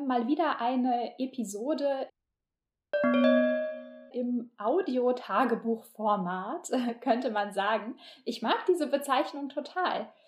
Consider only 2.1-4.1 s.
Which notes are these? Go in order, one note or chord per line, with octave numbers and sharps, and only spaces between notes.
D5
B3
C#5
D#5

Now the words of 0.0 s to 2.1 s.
mal wieder eine Episode